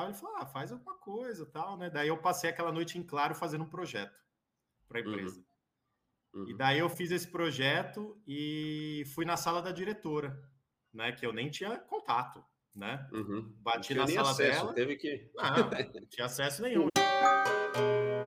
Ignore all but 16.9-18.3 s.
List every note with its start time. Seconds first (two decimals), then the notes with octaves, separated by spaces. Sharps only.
16.96 G4 C#5
17.21 C#4 G5 D#6
17.45 G#3 B3 B4
17.74 B2 D3 G#3